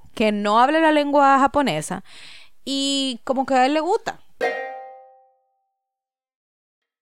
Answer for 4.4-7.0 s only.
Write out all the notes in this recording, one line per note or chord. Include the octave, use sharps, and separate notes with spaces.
C5 D#5 F5 G5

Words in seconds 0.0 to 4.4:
que no habla la lengua japonesa y como que a él le gusta.